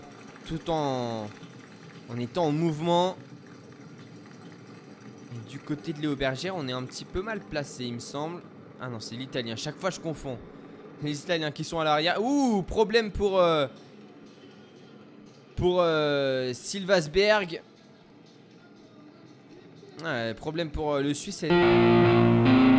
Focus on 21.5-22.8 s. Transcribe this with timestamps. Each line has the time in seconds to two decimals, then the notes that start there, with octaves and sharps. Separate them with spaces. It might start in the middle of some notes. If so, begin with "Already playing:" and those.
Already playing: F3 F4
21.62 A#2
22.05 A#2
22.45 C4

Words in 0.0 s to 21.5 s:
tout en, en étant en mouvement. Du côté de Léo Bergère, on est un petit peu mal placé, il me semble. Ah non, c'est l'italien. Chaque fois, je confonds. Les Italiens qui sont à l'arrière. Ouh, problème pour euh, pour euh, Silvasberg. Problème pour euh, le Suisse.